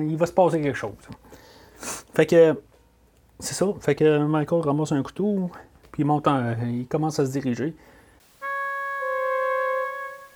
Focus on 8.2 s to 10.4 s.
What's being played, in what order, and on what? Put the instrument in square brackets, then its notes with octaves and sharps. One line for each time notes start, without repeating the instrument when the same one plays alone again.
[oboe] C#5
[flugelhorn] C5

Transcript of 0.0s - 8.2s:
Il va se passer quelque chose. Fait que. C'est ça. Fait que Michael ramasse un couteau puis il monte il commence à se diriger.